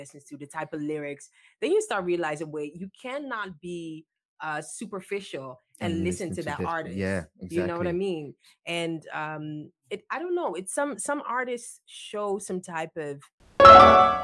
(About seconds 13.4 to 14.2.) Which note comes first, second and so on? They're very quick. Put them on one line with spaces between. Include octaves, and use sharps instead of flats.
C#5 E6 E5 F#5 D6